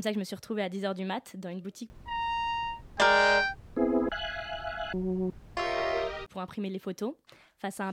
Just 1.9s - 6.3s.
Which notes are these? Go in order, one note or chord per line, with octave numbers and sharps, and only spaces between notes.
A#5
G#3 A#4 D5 G5
B3 C4 E4 G#4
E5 F5 G#5 F#6
F#3
F4 G4 A#4 C#5 D#5 E5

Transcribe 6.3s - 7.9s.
pour imprimer les photos, face à un